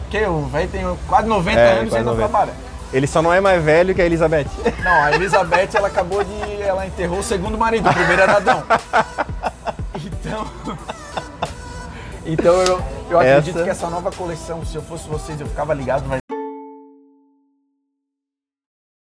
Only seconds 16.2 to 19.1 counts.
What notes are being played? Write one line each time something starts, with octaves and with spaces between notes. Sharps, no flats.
C#4 A4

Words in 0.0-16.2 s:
Que? O velho tem quase 90 É, anos e ainda 90. trabalha. Ele só não é mais velho que a Elizabeth. Não, a Elizabeth, ela acabou de. Ela enterrou o segundo marido, o primeiro era Adão. Então. Então eu, eu acredito Essa- que essa nova coleção, se eu fosse vocês, eu ficava ligado, vai